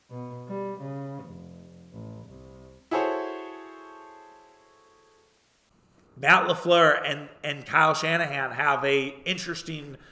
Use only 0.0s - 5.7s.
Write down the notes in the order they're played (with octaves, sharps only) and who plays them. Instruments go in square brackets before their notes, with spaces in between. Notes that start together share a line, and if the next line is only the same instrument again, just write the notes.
[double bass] B2
G3
C#3
F1
A1
C2
[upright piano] E4 F#4 G#4 A4 C5 C#5